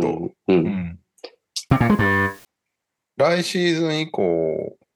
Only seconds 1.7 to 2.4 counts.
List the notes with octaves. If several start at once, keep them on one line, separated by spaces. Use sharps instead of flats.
C3
A#2
G#3
G2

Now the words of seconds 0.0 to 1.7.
とうん。うん。